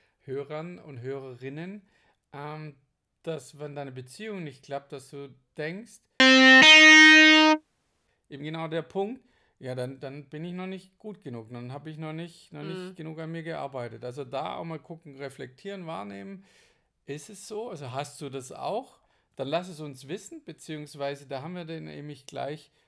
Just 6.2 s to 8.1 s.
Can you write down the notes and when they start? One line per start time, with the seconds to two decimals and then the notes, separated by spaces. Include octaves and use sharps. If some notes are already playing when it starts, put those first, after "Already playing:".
Already playing: C4
6.63 D#4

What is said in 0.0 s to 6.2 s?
Hörern und Hörerinnen, ähm, dass wenn deine Beziehung nicht klappt, dass du denkst,